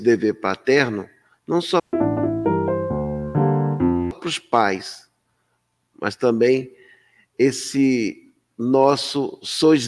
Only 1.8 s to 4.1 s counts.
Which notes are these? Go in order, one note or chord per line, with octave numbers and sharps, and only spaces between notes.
E4
A1 D4
D4
E4
G2 E3 G3 A#4
C5
D2
D3 G3 A#3
F2